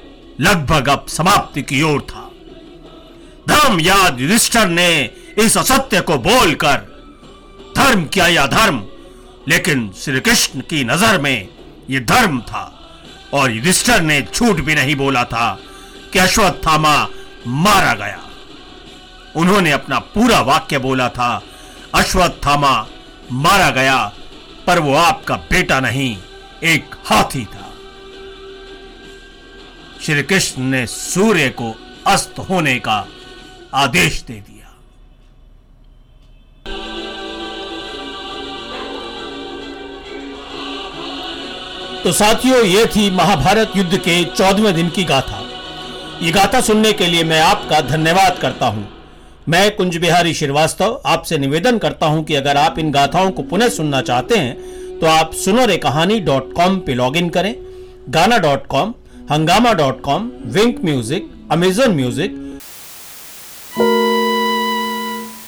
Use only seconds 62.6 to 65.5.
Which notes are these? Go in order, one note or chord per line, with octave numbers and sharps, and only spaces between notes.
A3 F#4 A#4 B5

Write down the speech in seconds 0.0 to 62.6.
लगभग अब समाप्ति की ओर था। धर्म याद युधिष्ठर ने इस असत्य को बोलकर धर्म किया या धर्म, लेकिन श्री कृष्ण की नज़र में यह धर्म था और युधिष्ठर ने झूठ भी नहीं बोला था कि अश्वत्थामा मारा गया। उन्होंने अपना पूरा वाक्य बोला था, अश्वत्थामा मारा गया, पर वो आपका बेटा नहीं, एक हाथी था। श्री कृष्ण ने सूर्य को अस्त होने का आदेश दे दिया। तो साथियों, ये थी महाभारत युद्ध के चौदहवें दिन की गाथा। ये गाथा सुनने के लिए मैं आपका धन्यवाद करता हूँ। मैं कुंज बिहारी श्रीवास्तव आपसे निवेदन करता हूँ कि अगर आप इन गाथाओं को पुनः सुनना चाहते हैं तो आप सुनो रे कहानी डॉट कॉम पे लॉग इन करें। Gaana dot com, Hungama dot com, Wynk music, Amazon music